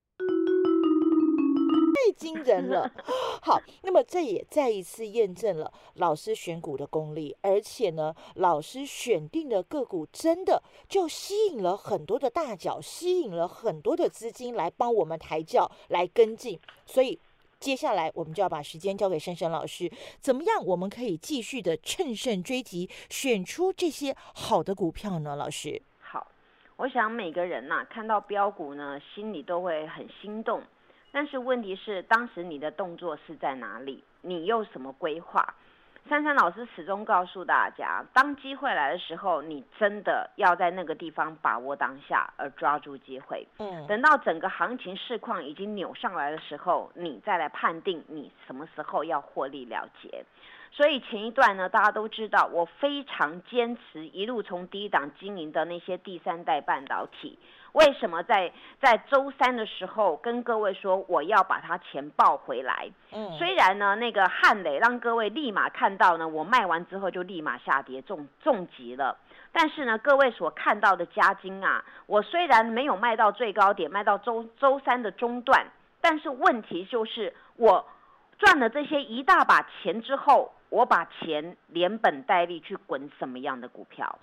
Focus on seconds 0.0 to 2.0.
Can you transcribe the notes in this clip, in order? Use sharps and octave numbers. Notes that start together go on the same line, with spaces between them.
F#4
E4
F#4
E4
D#4
E4
D#4
C#4
C#4
E4
D#4
E4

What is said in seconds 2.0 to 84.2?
惊人了。好，那么这也再一次验证了老师选股的功力，而且呢，老师选定的个股真的就吸引了很多的大脚，吸引了很多的资金来帮我们抬轿来跟进，所以。接下来，我们就要把时间交给珊珊老师，怎么样我们可以继续的趁胜追击，选出这些好的股票呢？老师，好，我想每个人呐、看到标股呢，心里都会很心动。但是问题是，当时你的动作是在哪里？你又什么规划？珊珊老师始终告诉大家，当机会来的时候，你真的要在那个地方把握当下，而抓住机会。嗯等到整个行情市况已经扭上来的时候，你再来判定你什么时候要获利了结。所以前一段呢，大家都知道，我非常坚持一路从低档经营的那些第三代半导体。为什么在在周三的时候跟各位说我要把它钱报回来？嗯虽然呢，那个汉磊让各位立马看到呢，我卖完之后就立马下跌重重击了。但是呢，各位所看到的加金啊，我虽然没有卖到最高点，卖到周周三的中段，但是问题就是我赚了这些一大把钱之后，我把钱连本带利去滚什么样的股票？